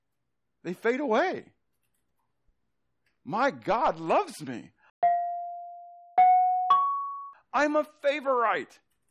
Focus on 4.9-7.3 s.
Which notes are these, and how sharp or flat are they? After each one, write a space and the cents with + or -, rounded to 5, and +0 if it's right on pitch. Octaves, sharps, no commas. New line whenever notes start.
F5 +0
F#5 -15
C#6 +15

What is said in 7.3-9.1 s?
I'm a favorite.